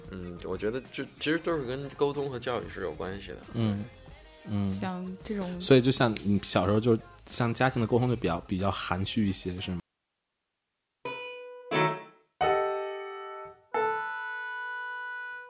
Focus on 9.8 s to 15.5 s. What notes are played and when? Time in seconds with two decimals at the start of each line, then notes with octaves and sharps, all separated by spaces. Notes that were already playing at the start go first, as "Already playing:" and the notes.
11.05 B4
11.71 D#3 F#3 A3 E4
12.41 G4 A4 D#5 F#5
13.74 A4 B4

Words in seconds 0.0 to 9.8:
嗯，我觉得就其实都是跟沟通和教育是有关系的。嗯嗯，像这种所以就像你小时候就像家庭的沟通就比较比较含蓄一些，是吗？